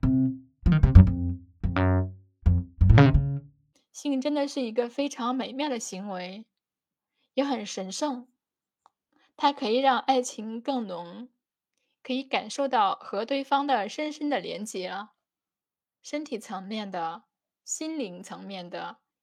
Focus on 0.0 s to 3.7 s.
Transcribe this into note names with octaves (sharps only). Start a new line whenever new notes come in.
C3
F3
D#3
C3
F#2
F2
F2
F#2
F2
F#2
A2
C#3
C3
C#3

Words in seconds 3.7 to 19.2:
性真的是一个非常美妙的行为，也很神圣。它可以让爱情更浓。可以感受到和对方的深深的连接，身体层面的、心灵层面的，